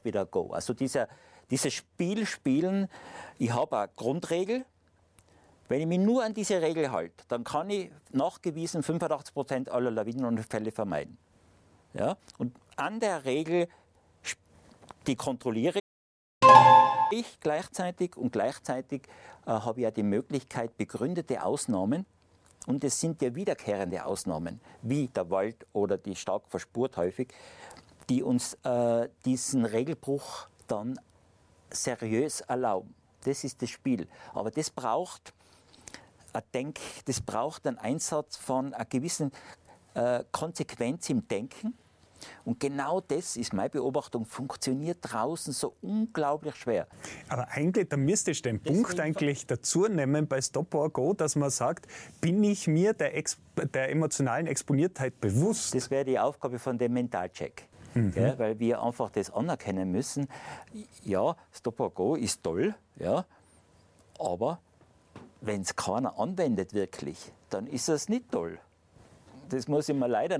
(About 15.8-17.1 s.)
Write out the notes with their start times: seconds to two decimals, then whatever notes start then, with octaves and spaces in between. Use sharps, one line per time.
16.42 C5
16.49 G#5
16.55 A5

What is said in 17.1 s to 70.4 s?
ich gleichzeitig und gleichzeitig äh, habe ich ja die Möglichkeit, begründete Ausnahmen, und es sind ja wiederkehrende Ausnahmen, wie der Wald oder die stark verspurt häufig, die uns äh, diesen Regelbruch dann seriös erlauben. Das ist das Spiel. Aber das braucht, Denk, das braucht einen Einsatz von einer gewissen äh, Konsequenz im Denken. Und genau das ist meine Beobachtung, funktioniert draußen so unglaublich schwer. Aber eigentlich, da müsstest du den Deswegen Punkt eigentlich dazu nehmen bei Stop or Go, dass man sagt, bin ich mir der, Ex der emotionalen Exponiertheit bewusst? Das wäre die Aufgabe von dem Mentalcheck. Mhm. Ja, weil wir einfach das anerkennen müssen. Ja, Stop or Go ist toll, ja, aber wenn es keiner anwendet wirklich, dann ist es nicht toll. Das muss ich mir leider